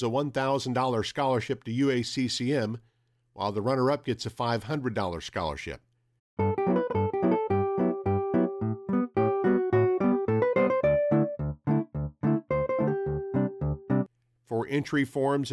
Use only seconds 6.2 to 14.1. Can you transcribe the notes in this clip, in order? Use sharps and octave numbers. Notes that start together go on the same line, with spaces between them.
G2 A4
G4
F#3 B3 E4
B4
B4
G2 A4
G4
F#3 B3 E4
A4
G2 G4
F#3 B3 E4
G2 G4
F#3 B3 E4
A2
G3 B3
A2 G4
G3 B3 F#4
A2 F#4
G3 B3 G4
A2 A4
B4
G3 B3 C5
C5
D2 D5
D3 A3 E4
D2
D3 A3 E4
D2
D3 A3 E4
D2 C5
C5
D3 A3 E4
G4
D2
C3 G3 D4
D2
C3 G3 D4